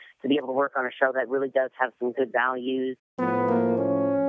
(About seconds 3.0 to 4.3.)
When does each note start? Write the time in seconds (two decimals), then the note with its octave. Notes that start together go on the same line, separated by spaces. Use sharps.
3.19 A2 F3 B3
3.49 A#3
3.79 C#4